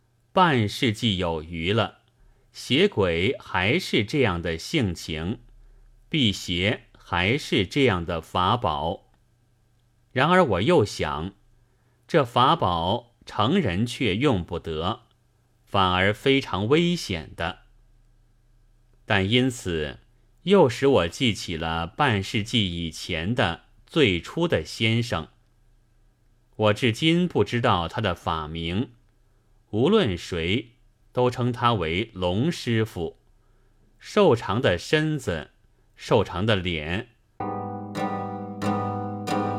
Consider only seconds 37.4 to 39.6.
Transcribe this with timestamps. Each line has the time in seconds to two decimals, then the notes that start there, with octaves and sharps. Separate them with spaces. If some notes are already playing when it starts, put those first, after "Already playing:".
Already playing: G#2 G3 B3
37.95 G#2 G3 B3
38.62 G#2 G3 B3
39.27 G#2 G3 B3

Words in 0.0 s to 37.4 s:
半世纪有余了，邪鬼还是这样的性情，辟邪还是这样的法宝。然而我又想，这法宝成人却用不得，反而非常危险的。但因此，又使我记起了半世纪以前的最初的先生，我至今不知道他的法名，无论谁都称他为龙师傅。瘦长的身子，瘦长的脸，